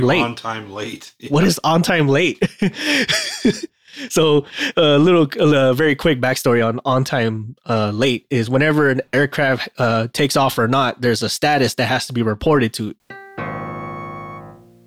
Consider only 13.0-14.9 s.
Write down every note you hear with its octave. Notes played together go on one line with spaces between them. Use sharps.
G4
G#1 A#2 F3 C#6